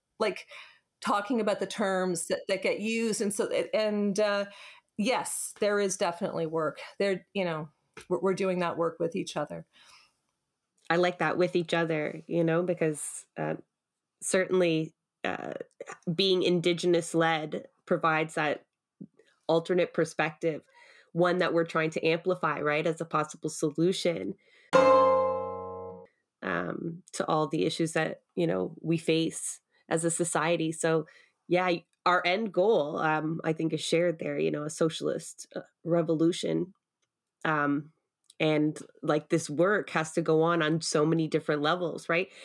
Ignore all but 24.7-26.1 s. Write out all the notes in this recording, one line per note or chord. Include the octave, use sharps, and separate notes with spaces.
F#2 C5